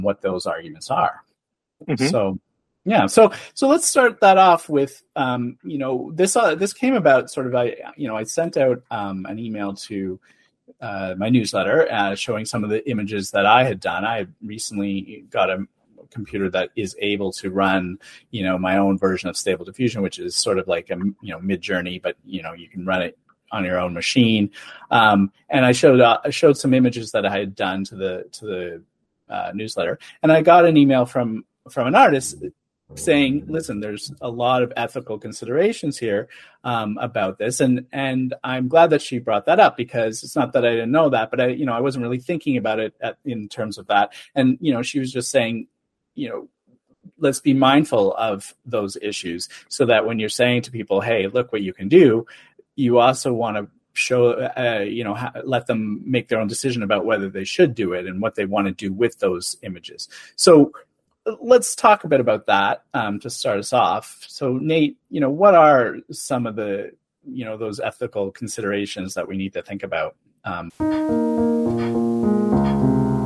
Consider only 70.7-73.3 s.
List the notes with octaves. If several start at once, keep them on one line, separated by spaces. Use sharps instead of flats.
D#4
A#3
A#3
A#2
A#2
G#3
C#2
C3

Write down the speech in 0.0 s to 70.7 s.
what those arguments are. Mm-hmm. So yeah, so so let's start that off with um, you know this uh, this came about sort of I you know I sent out um, an email to uh, my newsletter uh, showing some of the images that I had done. I recently got a computer that is able to run you know my own version of Stable Diffusion, which is sort of like a you know Midjourney, but you know you can run it on your own machine. Um, and I showed uh, I showed some images that I had done to the to the uh, newsletter, and I got an email from from an artist saying, listen, there's a lot of ethical considerations here um, about this, and and I'm glad that she brought that up because it's not that I didn't know that, but I you know I wasn't really thinking about it at, in terms of that, and you know she was just saying, you know. Let's be mindful of those issues so that when you're saying to people, "Hey, look what you can do," you also want to show uh, you know ha- let them make their own decision about whether they should do it and what they want to do with those images so let's talk a bit about that um, to start us off. So, Nate, you know, what are some of the you know those ethical considerations that we need to think about um,